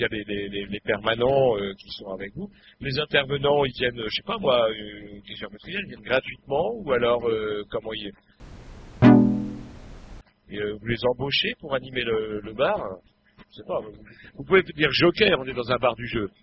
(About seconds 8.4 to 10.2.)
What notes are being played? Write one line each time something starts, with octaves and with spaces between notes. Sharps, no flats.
B2 G#3 B3 D4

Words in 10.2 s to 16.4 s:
vous les embauchez pour animer le, le bar? Je sais pas. Vous, vous pouvez dire joker, on est dans un bar du jeu.